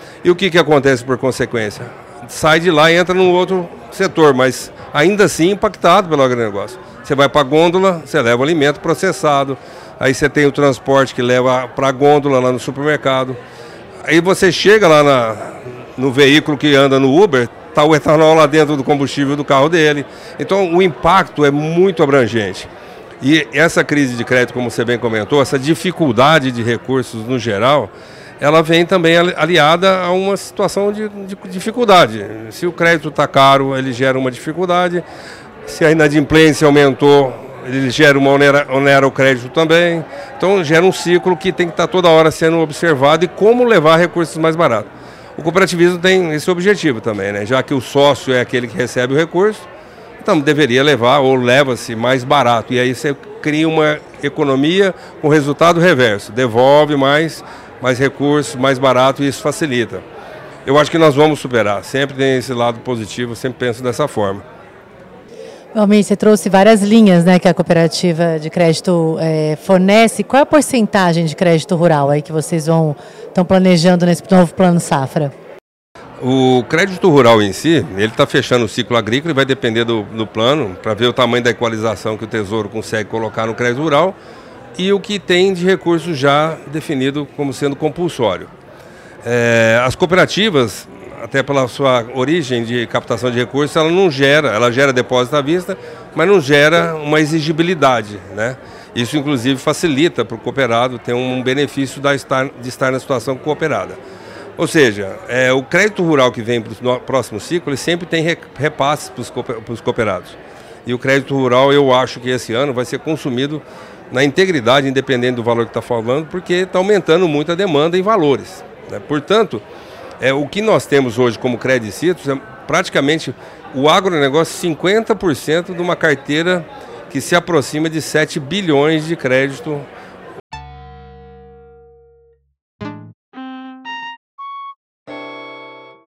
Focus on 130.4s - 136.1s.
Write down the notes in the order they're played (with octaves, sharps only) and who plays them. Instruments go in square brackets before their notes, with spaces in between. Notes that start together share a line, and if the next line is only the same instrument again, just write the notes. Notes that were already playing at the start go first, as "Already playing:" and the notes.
[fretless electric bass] C#2 [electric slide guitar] A#4 F#5 [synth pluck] A5
[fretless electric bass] A2 E3 [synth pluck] G#3 D4
[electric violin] C4
A#5
[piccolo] C#6
[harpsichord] C3 [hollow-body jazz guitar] D4 [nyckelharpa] E4 C#6 [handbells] A#4 C#5 A5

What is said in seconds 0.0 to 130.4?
E o que, que acontece por consequência? Sai de lá e entra num outro setor, mas ainda assim impactado pelo agronegócio. Você vai para a gôndola, você leva o alimento processado, aí você tem o transporte que leva para a gôndola lá no supermercado. Aí você chega lá na, no veículo que anda no Uber, está o etanol lá dentro do combustível do carro dele. Então o impacto é muito abrangente. E essa crise de crédito, como você bem comentou, essa dificuldade de recursos no geral, ela vem também aliada a uma situação de, de dificuldade. Se o crédito está caro, ele gera uma dificuldade. Se a inadimplência aumentou, ele gera uma onera, onera o crédito também. Então gera um ciclo que tem que estar toda hora sendo observado e como levar recursos mais baratos. O cooperativismo tem esse objetivo também, né? já que o sócio é aquele que recebe o recurso, então deveria levar ou leva-se mais barato. E aí você cria uma economia com resultado reverso, devolve mais, mais recursos, mais barato e isso facilita. Eu acho que nós vamos superar, sempre tem esse lado positivo, sempre penso dessa forma. Almir, você trouxe várias linhas né, que a cooperativa de crédito é, fornece. Qual é a porcentagem de crédito rural aí que vocês vão estão planejando nesse novo plano safra? O crédito rural em si, ele está fechando o ciclo agrícola e vai depender do, do plano para ver o tamanho da equalização que o Tesouro consegue colocar no crédito rural e o que tem de recurso já definido como sendo compulsório. É, as cooperativas, até pela sua origem de captação de recursos, ela não gera, ela gera depósito à vista, mas não gera uma exigibilidade, né? Isso, inclusive, facilita para o cooperado ter um benefício de estar, na situação cooperada. Ou seja, é, o crédito rural que vem para o próximo ciclo, ele sempre tem repasses para os cooperados. E o crédito rural, eu acho que esse ano vai ser consumido na integridade, independente do valor que está falando, porque está aumentando muito a demanda em valores. Né? Portanto, é, o que nós temos hoje como créditos é praticamente o agronegócio 50% de uma carteira que se aproxima de 7 bilhões de crédito